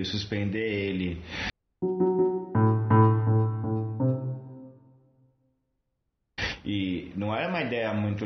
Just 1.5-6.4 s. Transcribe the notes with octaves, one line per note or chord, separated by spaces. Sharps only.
F#3
F#3
F#3
A2
A2
A2
A2
C3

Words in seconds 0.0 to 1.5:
suspender ele,